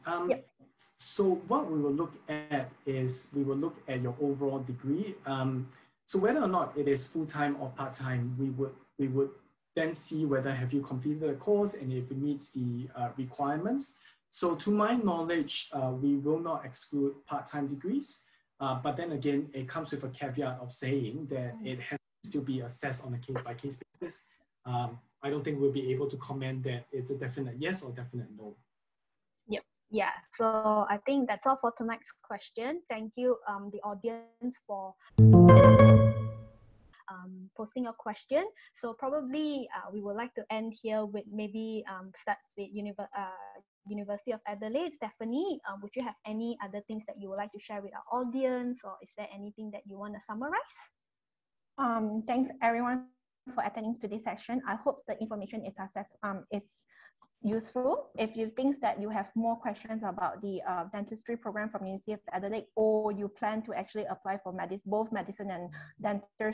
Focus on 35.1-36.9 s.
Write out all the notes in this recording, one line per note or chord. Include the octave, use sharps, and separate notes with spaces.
A2
F3
A2 C5
C#5
A2 C5
A2 C#5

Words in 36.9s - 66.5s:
um, posting a question. So probably uh, we would like to end here with maybe um, starts with univer- uh, University of Adelaide. Stephanie, um, would you have any other things that you would like to share with our audience, or is there anything that you want to summarize? Um, thanks everyone for attending today's session. I hope the information is success um, is useful. If you think that you have more questions about the uh, dentistry program from University of Adelaide, or you plan to actually apply for medis- both medicine and dental